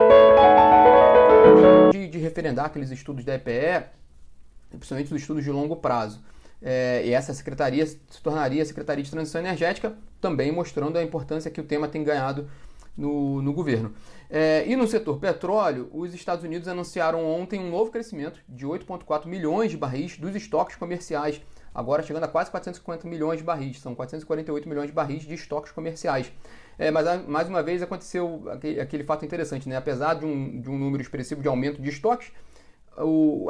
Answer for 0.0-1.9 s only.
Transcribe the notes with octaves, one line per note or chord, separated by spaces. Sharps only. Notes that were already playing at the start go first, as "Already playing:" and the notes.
Already playing: A3 A4 B4 E5
C#5
C#5
G#5
F#5
A5
F#5
B4
C#5
D#5
B4
A4
D#3 F#3 A3 B4
C#5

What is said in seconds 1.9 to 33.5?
de, de referendar aqueles estudos da EPE, principalmente os estudos de longo prazo. É, e essa secretaria se tornaria a Secretaria de Transição Energética, também mostrando a importância que o tema tem ganhado no, no governo. É, e no setor petróleo, os Estados Unidos anunciaram ontem um novo crescimento de 8,4 milhões de barris dos estoques comerciais, agora chegando a quase 450 milhões de barris, são 448 milhões de barris de estoques comerciais. É, mas mais uma vez aconteceu aquele, aquele, fato interessante, né? apesar de um, de um número expressivo de aumento de estoques, o,